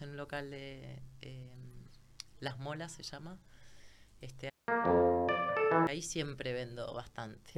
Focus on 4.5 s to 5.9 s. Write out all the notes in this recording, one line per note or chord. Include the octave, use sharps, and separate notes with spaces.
A#3
F2
D5
A4
E3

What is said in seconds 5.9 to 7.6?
ahí siempre vendo bastante.